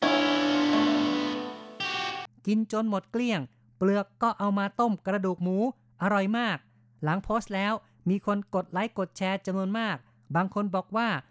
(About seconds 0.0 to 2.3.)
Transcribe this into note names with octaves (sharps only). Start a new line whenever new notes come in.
B3 C#4 D4 E4 F4
A3
F#4 G4